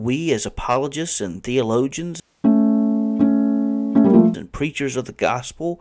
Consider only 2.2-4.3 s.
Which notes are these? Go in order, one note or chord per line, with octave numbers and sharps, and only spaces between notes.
A3 C#4
A3 C#4
A3 C#4
G3 A#3
F3 A3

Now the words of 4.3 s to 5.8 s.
and preachers of the gospel,